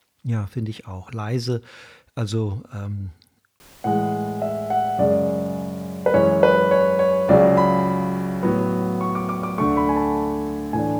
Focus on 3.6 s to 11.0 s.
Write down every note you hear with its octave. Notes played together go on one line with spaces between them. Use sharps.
A2 E3 G#3 F#5
E5
F#5
F#2 C#3 G#3 D5
B4
F#2 E3 G#3 C#4 C#5
B4
C#5
C#5
C#2 C#3 F#3 D5
B5
A2 F#3 B3
C#6
D6
D6
D6
D2 D3 A3 C#6
B5
G#5
A5
A2 E3 A3 D4 G#5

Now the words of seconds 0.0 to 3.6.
Ja, finde ich auch. Leise, also ähm,